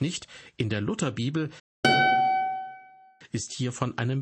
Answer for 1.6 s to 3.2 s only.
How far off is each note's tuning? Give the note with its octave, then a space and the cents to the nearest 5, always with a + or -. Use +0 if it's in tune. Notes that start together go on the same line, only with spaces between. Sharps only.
F#5 +45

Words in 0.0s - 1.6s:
nicht, in der Lutherbibel